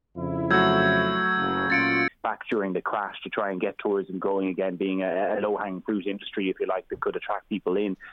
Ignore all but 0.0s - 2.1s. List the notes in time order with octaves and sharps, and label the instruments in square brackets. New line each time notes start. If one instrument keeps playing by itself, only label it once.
[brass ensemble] F2 C#3 E4
[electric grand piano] F#3 A3 F#4 [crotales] E6 G6 G#6
[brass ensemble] F#1 C#3
[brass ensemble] A#2 C#4 F4 [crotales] A6 C#7 D7